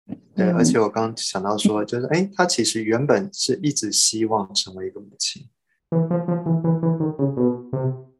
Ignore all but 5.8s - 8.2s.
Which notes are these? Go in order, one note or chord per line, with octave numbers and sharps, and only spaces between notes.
E3
F3
F3
E3
E3
E3
D#3
C#3
B2
C3